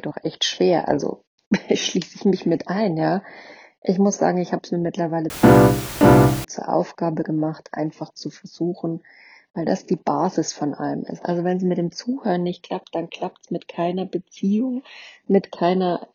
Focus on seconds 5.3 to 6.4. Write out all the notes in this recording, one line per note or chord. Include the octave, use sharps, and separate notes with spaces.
C2 A#2 G3 B3 D4
C2 A#2 G3 B3 D4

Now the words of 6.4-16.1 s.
zur Aufgabe gemacht, einfach zu versuchen, weil das die Basis von allem ist. Also wenn es mit dem Zuhören nicht klappt, dann klappt es mit keiner Beziehung, mit keiner,